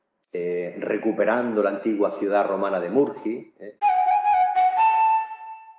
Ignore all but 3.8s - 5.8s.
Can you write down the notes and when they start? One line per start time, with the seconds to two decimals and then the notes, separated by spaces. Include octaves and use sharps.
3.82 G#5
3.89 F#5
4.06 F#5
4.11 G#5
4.24 G#5
4.33 F#5
4.56 F#5
4.77 A5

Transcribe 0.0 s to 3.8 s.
eh, recuperando la antigua ciudad romana de Murgi. ¿eh?